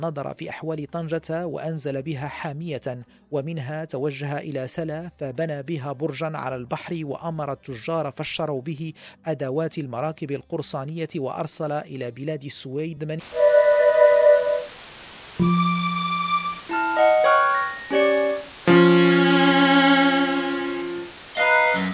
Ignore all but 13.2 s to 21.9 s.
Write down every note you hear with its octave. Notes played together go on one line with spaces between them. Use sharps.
B4 D5 D#5
F3 D6
E4 A5 F6
D#5 F#5 C#7
B4 C#5 G5 C#6 F6 F#6
A#6
C#4 G4 C#5 D5 C#7
F3 C#4
B4 D#5 F5 A#5 F#6
F#2